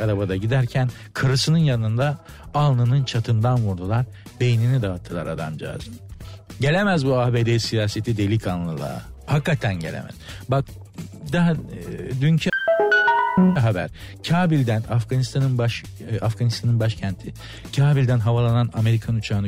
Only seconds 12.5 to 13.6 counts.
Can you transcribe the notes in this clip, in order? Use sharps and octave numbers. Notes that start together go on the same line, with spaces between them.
G6
E5
G#4
F#6
A#5
B5
F#3